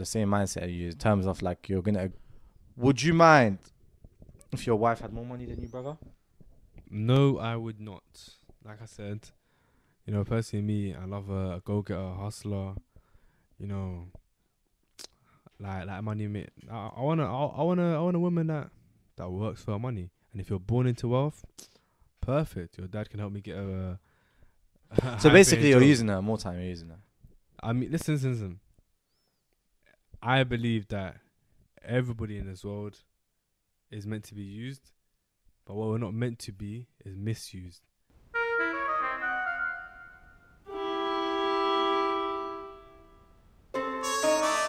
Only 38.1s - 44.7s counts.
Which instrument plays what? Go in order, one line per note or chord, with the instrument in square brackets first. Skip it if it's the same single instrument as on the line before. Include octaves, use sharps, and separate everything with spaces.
[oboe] A#4
E4
C#5
D#5
C4
F#5
F5
[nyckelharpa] E4 G4
[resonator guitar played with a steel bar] C4 A4 C5
[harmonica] C#5
[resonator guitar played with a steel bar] A2 D#4
[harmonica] A3 D5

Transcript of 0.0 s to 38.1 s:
the same mindset as you in terms of like you're gonna. Would you mind if your wife had more money than you, brother? No, I would not. Like I said, you know, personally, me, I love a, a go-getter, hustler. You know, like like money. ma- I, I wanna, I, I wanna, I want a woman that that works for her money. And if you're born into wealth, perfect. Your dad can help me get a. a So basically, you're job. using her more time. You're using her. I mean, listen, listen, listen. I believe that everybody in this world is meant to be used, but what we're not meant to be is misused.